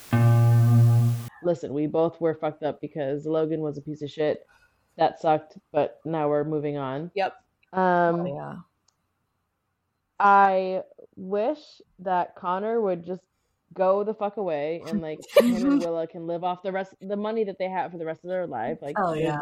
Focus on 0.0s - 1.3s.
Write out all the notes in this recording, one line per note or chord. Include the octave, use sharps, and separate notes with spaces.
A#2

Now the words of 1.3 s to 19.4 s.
"Listen, we both were fucked up because Logan was a piece of shit. That sucked, but now we're moving on." yep. Um, Oh, yeah. I wish that Connor would just go the fuck away and like him and Willa can live off the rest the money that they have for the rest of their life. Like Oh, yeah.